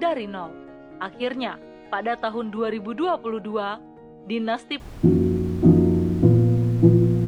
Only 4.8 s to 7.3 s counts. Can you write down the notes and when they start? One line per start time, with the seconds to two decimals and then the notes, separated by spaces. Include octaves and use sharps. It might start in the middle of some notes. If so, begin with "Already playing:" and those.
5.03 F#2 F3 A#3 D#4 F#4
5.62 F#2 F3 A#3 D#4 F#4
6.23 A#2 F3 B3 F4
6.82 A#2 F3 B3 F4